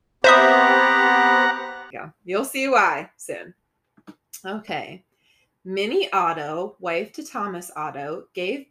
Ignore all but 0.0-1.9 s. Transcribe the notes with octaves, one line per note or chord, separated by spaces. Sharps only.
B3 C4 G4 C5 E5 F#5 A#5 D#6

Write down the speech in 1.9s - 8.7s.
go. You'll see why soon. Okay. Minnie Otto, wife to Thomas Otto, gave